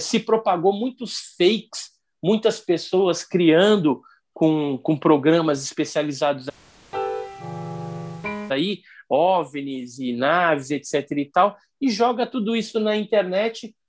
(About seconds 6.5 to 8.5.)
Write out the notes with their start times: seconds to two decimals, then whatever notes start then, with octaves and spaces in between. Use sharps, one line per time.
6.93 G4 A4 B4 G5 E6
7.39 A#2 C#3 E3
8.24 G#3 B5 D7